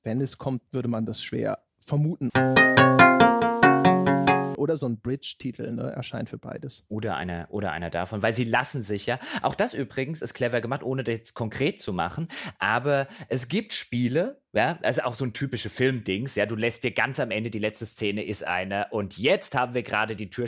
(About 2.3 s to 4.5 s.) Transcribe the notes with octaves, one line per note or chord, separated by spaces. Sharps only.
C3
C3 D#5
C3 C#5
C3 F4
A#3
A#3
C#3 F#4
F#3
C#3
F#3 G#4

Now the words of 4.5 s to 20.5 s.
Oder so ein Bridge-Titel ne, erscheint für beides. Oder einer oder einer davon, weil sie lassen sich ja. Auch das übrigens ist clever gemacht, ohne das konkret zu machen. Aber es gibt Spiele, ja, also auch so ein typische Filmdings, ja, du lässt dir ganz am Ende die letzte Szene ist eine und jetzt haben wir gerade die Tür